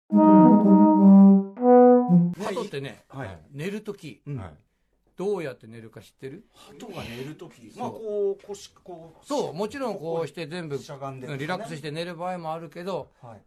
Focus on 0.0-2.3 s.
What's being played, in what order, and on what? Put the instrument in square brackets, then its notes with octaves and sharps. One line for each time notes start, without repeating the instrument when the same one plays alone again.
[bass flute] G#3 [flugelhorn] D#4
[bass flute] G3
F3
B3
G#3
[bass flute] G3 [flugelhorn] D#4
[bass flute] G#3
G3
[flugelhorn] B3
[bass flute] F3